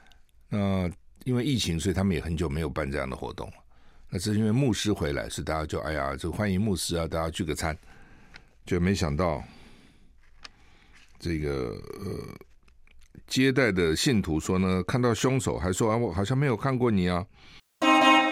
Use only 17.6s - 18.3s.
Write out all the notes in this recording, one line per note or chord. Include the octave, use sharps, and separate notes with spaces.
C4 D#4
C4 D#4